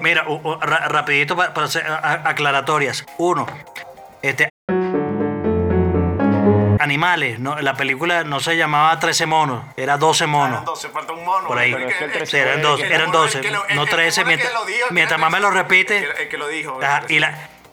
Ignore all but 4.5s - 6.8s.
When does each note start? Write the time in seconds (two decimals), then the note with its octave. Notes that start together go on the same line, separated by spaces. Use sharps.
4.69 F#3
4.94 D3
5.06 G#2
5.20 D3
5.44 F2 A3
5.70 F#3
5.94 D3
6.20 G#2 C#4
6.45 G#3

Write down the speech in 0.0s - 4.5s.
mira, rapidito para, para hacer aclaratorias. Uno, este,